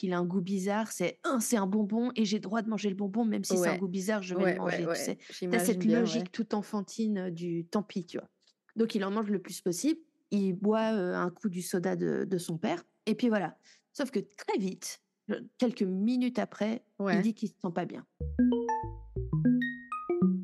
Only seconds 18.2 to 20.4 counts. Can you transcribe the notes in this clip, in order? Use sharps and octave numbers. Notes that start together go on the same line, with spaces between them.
D2
B3
A#4
A5
G#1
A#1
D#3
B3
A#6
D#6
F4
F#3